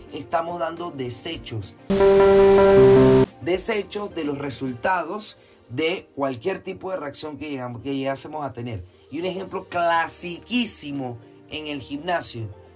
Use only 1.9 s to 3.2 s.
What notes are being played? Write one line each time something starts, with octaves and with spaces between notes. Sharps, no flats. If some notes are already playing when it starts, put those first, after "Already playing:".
Already playing: G3
G3
G3
G3
G3
C3
C3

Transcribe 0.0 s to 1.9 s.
estamos dando desechos,